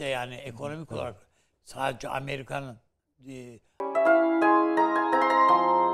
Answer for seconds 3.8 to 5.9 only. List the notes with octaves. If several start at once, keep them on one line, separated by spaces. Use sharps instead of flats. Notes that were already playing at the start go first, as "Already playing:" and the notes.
Already playing: G3 C#4 C#5
E5
E4 F5
G#3 G#5
G#3 A#5
G#5
C4 A#5
C6
A#5
F3 C6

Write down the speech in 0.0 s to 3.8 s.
yani ekonomik olarak sadece Amerika'nın e,